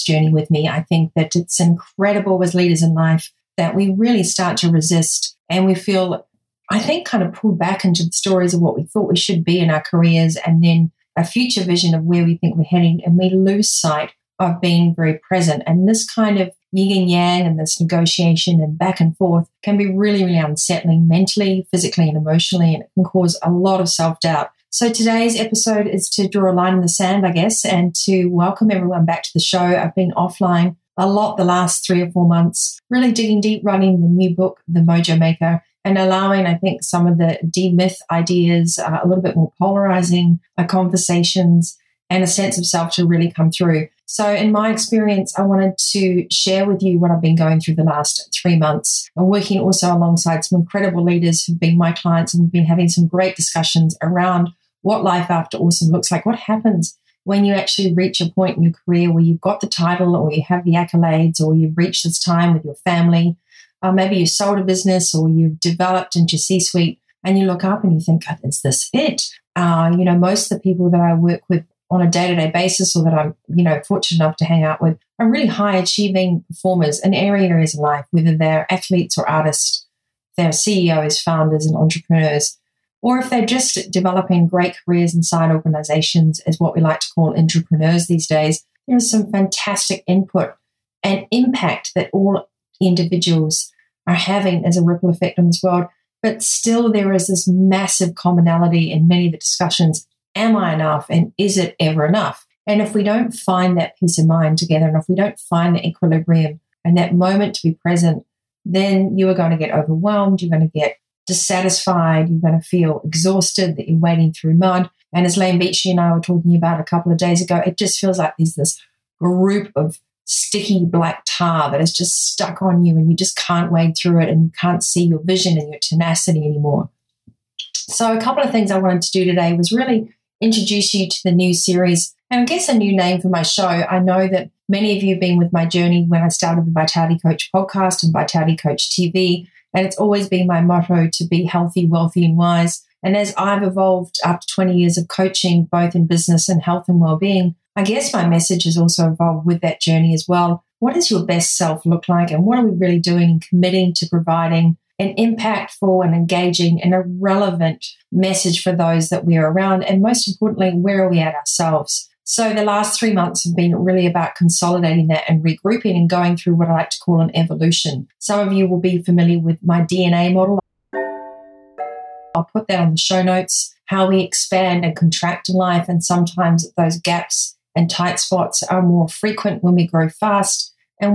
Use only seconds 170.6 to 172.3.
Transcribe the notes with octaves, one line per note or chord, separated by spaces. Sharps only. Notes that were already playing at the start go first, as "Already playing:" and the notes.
D4 G4 C5 E5 A5
A#4 D5 F#5